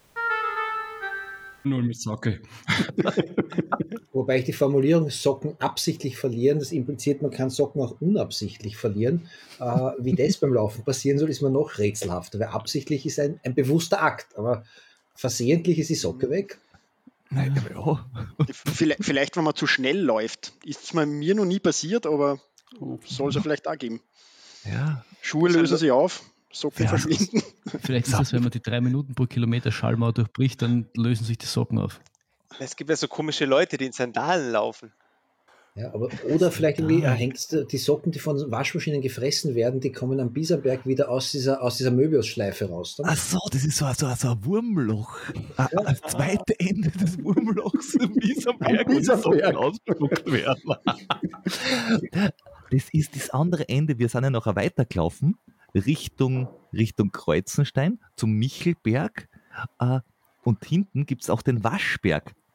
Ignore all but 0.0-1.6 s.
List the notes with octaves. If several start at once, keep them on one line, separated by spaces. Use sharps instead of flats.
A#4
A4
G#4
A4
G4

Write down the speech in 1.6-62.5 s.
nur mit Socke. Wobei ich die Formulierung Socken absichtlich verlieren, das impliziert, man kann Socken auch unabsichtlich verlieren. Äh, wie das beim Laufen passieren soll, ist mir noch rätselhafter, weil absichtlich ist ein, ein bewusster Akt, aber versehentlich ist die Socke weg. Nein, ja. Vielleicht, vielleicht, wenn man zu schnell läuft. Ist es mir noch nie passiert, aber soll es ja vielleicht auch geben. Ja. Schuhe lösen sich auf, Socken ja, verschwinden. Vielleicht ist das, wenn man die drei Minuten pro Kilometer Schallmauer durchbricht, dann lösen sich die Socken auf. Es gibt ja so komische Leute, die in Sandalen laufen. Ja, aber, oder vielleicht irgendwie ah. hängt die Socken, die von Waschmaschinen gefressen werden, die kommen am Bieserberg wieder aus dieser, aus dieser Möbiusschleife raus. Dann. Ach so, das ist so, so, so ein Wurmloch. Ja. Das zweite Ende des Wurmlochs im Bieserberg, wo die Socken ausgespuckt werden. das ist das andere Ende. Wir sind ja noch weitergelaufen Richtung, Richtung Kreuzenstein zum Michelberg. Äh, und hinten gibt es auch den Waschberg.